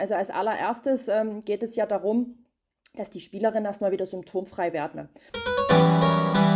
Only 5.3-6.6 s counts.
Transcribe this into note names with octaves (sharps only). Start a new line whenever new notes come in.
A#4
B4
C#5
F#2 E3 G3 B3 B4 D5
A#4 C#5
E3 G3 B3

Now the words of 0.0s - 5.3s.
Also als allererstes ähm, geht es ja darum, dass die Spielerinnen erstmal wieder symptomfrei werden.